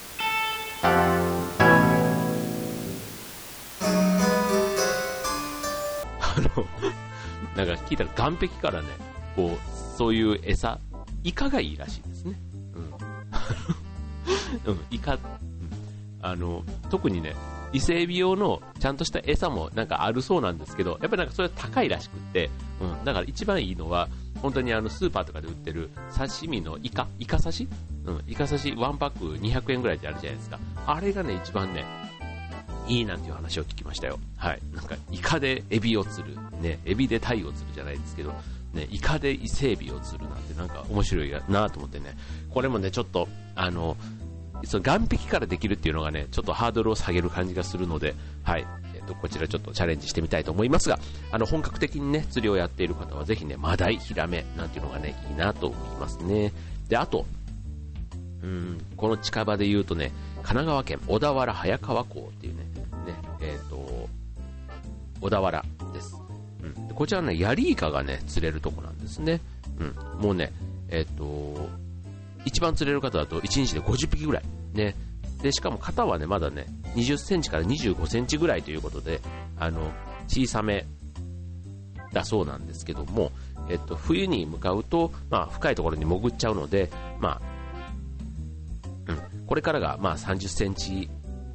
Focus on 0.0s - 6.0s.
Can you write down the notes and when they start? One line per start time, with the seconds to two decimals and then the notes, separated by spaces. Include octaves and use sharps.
0.20 A4
0.83 F2 F4 G4 A4 F#5
1.60 A1 B2 E4 C#5 E5 G#5
3.81 F#3 A3 D#4 F#4 G#4
4.18 G#3 B3 F#5 G#5
4.49 G4 A4
4.77 F#4 G#4 C5 C#5 E5 F#5
5.24 D4 D5 G#5 C6
5.63 D5 G5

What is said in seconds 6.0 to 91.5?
あの、なんか聞いたら岸壁からね、こう、そういう餌、イカがいいらしいですね。うん。うん、イカ、うん、あの、特にね、伊勢海老用のちゃんとした餌もなんかあるそうなんですけど、やっぱなんかそれは高いらしくって、うん、だから一番いいのは、本当にあのスーパーとかで売ってる刺身のイカ、イカ刺し？うん、イカ刺し1パック200円ぐらいってあるじゃないですか。あれがね、一番ね、いいなんていう話を聞きましたよ。はい。なんか、イカでエビを釣る。ね、エビでタイを釣るじゃないですけど、ね、イカで伊勢エビを釣るなんてなんか面白いなと思ってね、これもね、ちょっと、あの、その岸壁からできるっていうのがね、ちょっとハードルを下げる感じがするので、はい。えっ、と、こちらちょっとチャレンジしてみたいと思いますが、あの、本格的にね、釣りをやっている方はぜひね、マダイ、ヒラメなんていうのがね、いいなと思いますね。で、あと、うん、この近場で言うとね、神奈川県小田原早川港っていうね、ね、えっ、ー、と、小田原。うん。こちらね、ヤリイカがね、釣れるとこなんですね。うん。もうね、えっ、ー、と、一番釣れる方だと1日で50匹ぐらい。ね。で、しかも型はね、まだね、20センチから25センチぐらいということで、あの、小さめだそうなんですけども、えっと、冬に向かうと、まあ、深いところに潜っちゃうので、まあ、う ん、これからが、まあ、30センチ